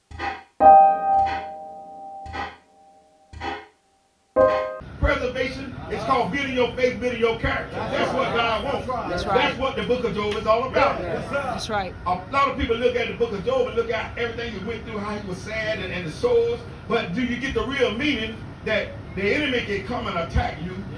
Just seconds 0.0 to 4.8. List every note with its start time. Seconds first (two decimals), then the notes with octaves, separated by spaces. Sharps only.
0.60 D#5 G5
4.36 C5 D#5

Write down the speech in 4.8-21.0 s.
preservation. It's called building your faith, building your character. That's what God wants. That's right. That's what the book of Job is all about. Yes, sir. That's right. A lot of people look at the book of Job and look at everything he went through, how he was sad and, and the sores. But do you get the real meaning that the enemy can come and attack you?